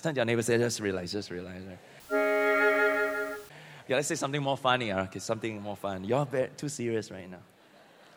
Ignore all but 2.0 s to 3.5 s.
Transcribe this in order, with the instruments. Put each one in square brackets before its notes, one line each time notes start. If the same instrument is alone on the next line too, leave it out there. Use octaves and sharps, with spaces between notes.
[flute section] C#4 G#4 D#5 F6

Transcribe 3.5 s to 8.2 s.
Yeah, let's say something more funny. Okay, something more fun. You're very, too serious right now.